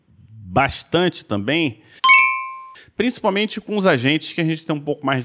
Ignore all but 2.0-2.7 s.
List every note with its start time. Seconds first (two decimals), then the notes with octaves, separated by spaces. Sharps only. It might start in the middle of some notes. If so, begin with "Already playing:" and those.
2.04 C6
2.09 C#7
2.14 E7
2.18 D7